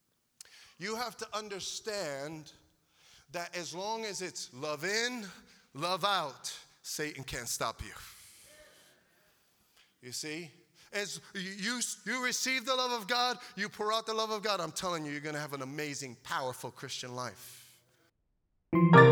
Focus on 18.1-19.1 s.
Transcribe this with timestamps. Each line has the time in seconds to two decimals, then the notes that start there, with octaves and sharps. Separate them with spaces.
18.73 E3 F3 C6
18.93 C3 A#4 A#5 D6 G#6 A6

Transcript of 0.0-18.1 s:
You have to understand that as long as it's love in, love out, Satan can't stop you. You see? As you, you receive the love of God, you pour out the love of God, I'm telling you, you're gonna have an amazing, powerful Christian life.